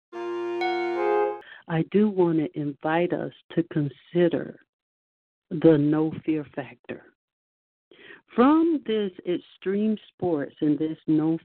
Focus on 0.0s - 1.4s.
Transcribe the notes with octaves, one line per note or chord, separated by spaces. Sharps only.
A#2 A#3 F4
F#5
G#4 C5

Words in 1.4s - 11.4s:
I do want to invite us to consider the no fear factor. From this extreme sports and this no